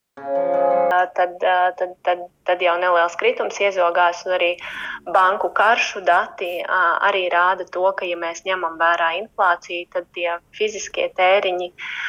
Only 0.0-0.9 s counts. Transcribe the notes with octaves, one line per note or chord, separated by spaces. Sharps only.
C#3
F3
G#3
G3